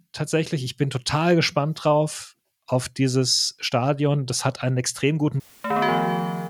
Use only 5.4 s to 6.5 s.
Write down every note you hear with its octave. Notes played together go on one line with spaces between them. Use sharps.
A3
D#3
B3
F#4
F3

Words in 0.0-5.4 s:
tatsächlich. Ich bin total gespannt drauf auf dieses Stadion. Das hat einen extrem guten